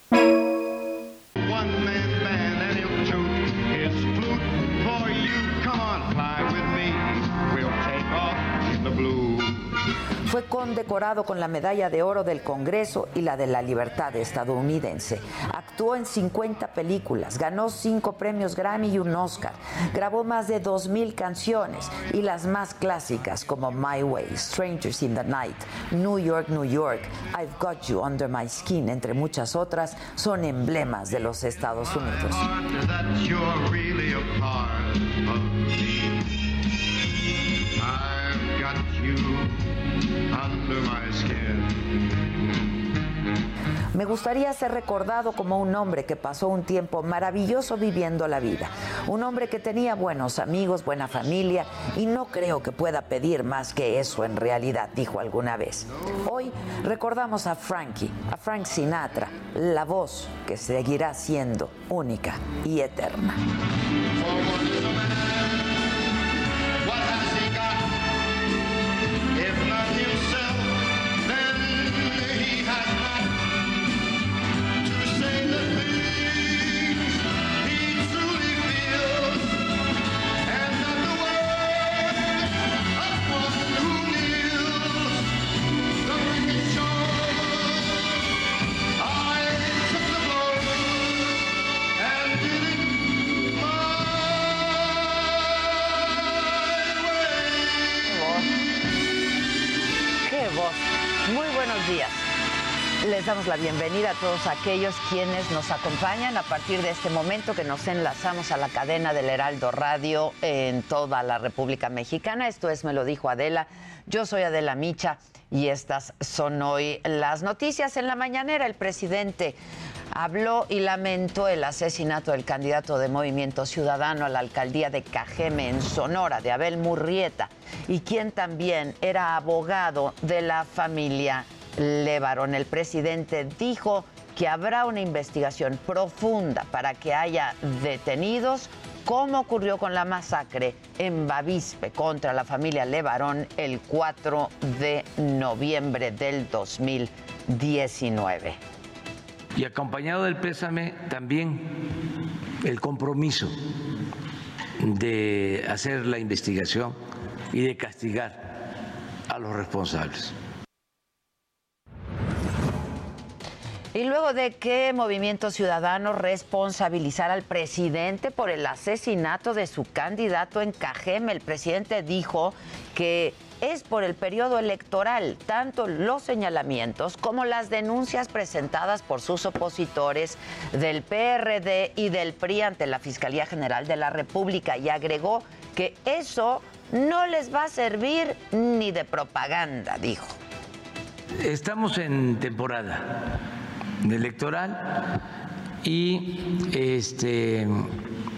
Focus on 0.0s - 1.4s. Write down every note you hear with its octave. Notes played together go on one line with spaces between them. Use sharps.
A#3 E4 C#5 D#7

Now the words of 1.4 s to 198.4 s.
Fue condecorado con la Medalla de Oro del Congreso y la de la Libertad estadounidense. Actuó en 50 películas, ganó 5 premios Grammy y un Oscar. Grabó más de 2.000 canciones y las más clásicas como My Way, Strangers in the Night, New York, New York, I've Got You Under My Skin, entre muchas otras, son emblemas de los Estados Unidos. Me gustaría ser recordado como un hombre que pasó un tiempo maravilloso viviendo la vida. Un hombre que tenía buenos amigos, buena familia y no creo que pueda pedir más que eso en realidad, dijo alguna vez. Hoy recordamos a Frankie, a Frank Sinatra, la voz que seguirá siendo única y eterna. A todos aquellos quienes nos acompañan a partir de este momento que nos enlazamos a la cadena del Heraldo Radio en toda la República Mexicana. Esto es Me lo dijo Adela. Yo soy Adela Micha y estas son hoy las noticias. En la mañanera el presidente habló y lamentó el asesinato del candidato de Movimiento Ciudadano a la alcaldía de Cajeme en Sonora, de Abel Murrieta, y quien también era abogado de la familia Levarón. El presidente dijo que habrá una investigación profunda para que haya detenidos, como ocurrió con la masacre en Bavispe contra la familia Levarón el 4 de noviembre del 2019. Y acompañado del pésame también el compromiso de hacer la investigación y de castigar a los responsables. Y luego de que Movimiento Ciudadano responsabilizara al presidente por el asesinato de su candidato en Cajeme, el presidente dijo que es por el periodo electoral, tanto los señalamientos como las denuncias presentadas por sus opositores del PRD y del PRI ante la Fiscalía General de la República y agregó que eso no les va a servir ni de propaganda, dijo. Estamos en temporada electoral y este